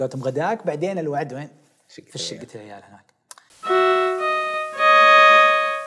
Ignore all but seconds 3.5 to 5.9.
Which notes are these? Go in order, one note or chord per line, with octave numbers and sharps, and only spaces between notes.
F#4 E5
D#5
C#5 D#5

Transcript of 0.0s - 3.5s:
قولتهم غداك بعدين الوعد وين؟ في. شقة العيال هناك